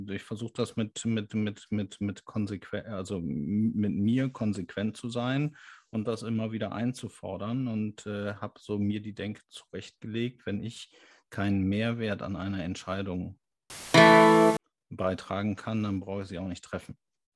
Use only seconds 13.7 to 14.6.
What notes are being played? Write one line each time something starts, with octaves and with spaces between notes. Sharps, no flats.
E3 A3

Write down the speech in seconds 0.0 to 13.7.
Ich versuche das mit, mit, mit, mit, mit konsequent, also mit mir konsequent zu sein und das immer wieder einzufordern und äh, habe so mir die Denke zurechtgelegt, wenn ich keinen Mehrwert an einer Entscheidung